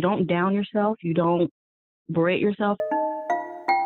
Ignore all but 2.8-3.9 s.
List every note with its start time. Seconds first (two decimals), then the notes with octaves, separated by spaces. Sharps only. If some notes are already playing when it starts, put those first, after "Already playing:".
Already playing: A4 D#5
2.91 D#4
3.30 F4 F5
3.68 F4 G5